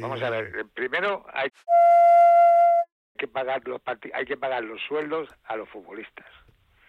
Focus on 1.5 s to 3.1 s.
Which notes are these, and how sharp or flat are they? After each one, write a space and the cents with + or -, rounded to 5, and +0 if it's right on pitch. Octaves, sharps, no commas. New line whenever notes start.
F5 -30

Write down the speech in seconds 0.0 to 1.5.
Vamos a ver, primero hay